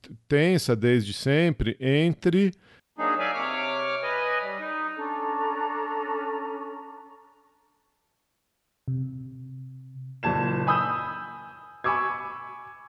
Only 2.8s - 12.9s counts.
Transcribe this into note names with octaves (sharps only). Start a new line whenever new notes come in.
F#3 G#3 A#3 D4 D#4 G#4
D5 E5 F5 G#5
C3 C#5 D6 F6
B4 D#5 G#5
G3
D#4
C#4 D4 A4 A#5
C3
F#1 A#2 A5 G#6 E7
G#5 B5 D#6 E6 G6
G#5 B5 C#6 D6 E6 G#6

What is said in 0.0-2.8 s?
tensa desde sempre entre